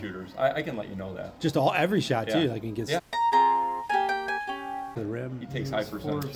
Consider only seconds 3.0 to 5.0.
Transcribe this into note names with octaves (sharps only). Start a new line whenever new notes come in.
A#5
C4 F4 G#4 A#5
A#3 D#4 G4 G#5
G5
G#5
C#4 G4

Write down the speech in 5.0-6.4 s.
to the rim. He takes high percentage.